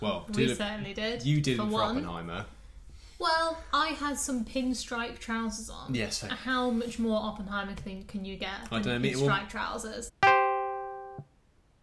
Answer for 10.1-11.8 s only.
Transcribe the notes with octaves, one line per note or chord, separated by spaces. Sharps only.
G4 C5